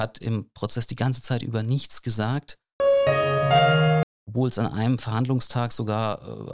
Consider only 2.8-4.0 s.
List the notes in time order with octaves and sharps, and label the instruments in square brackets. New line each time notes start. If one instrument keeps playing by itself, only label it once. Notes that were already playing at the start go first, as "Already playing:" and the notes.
Already playing: [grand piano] C#5
[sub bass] C#3 [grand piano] D#5
[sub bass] C#3
[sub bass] D#3 [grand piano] F5